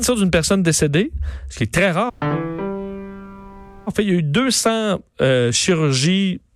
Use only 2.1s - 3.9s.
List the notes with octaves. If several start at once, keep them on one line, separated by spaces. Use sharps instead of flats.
D3
E3
G3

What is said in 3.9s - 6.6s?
En fait, il y a eu 200 euh, chirurgies